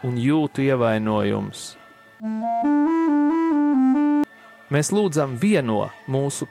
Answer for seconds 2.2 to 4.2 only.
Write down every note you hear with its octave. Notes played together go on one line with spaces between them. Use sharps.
A3
A#3
D4
E4
D4
E4
D4
C4
D4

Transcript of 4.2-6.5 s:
Mēs lūdzam vieno mūsu